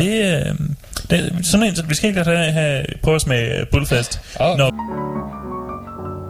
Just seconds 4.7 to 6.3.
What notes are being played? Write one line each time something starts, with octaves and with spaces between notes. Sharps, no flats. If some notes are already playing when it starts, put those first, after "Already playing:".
Already playing: D2
A#5
D3 F#3
B5
C#2 C#6
D6
B2 F#3
C#6
F#1 D6
E6
F#2 D3 F#3
E6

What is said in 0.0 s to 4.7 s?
Det, øh, det, sådan en, vi skal ikke have, have, prøve os med øh, Bullfest, Åh, når,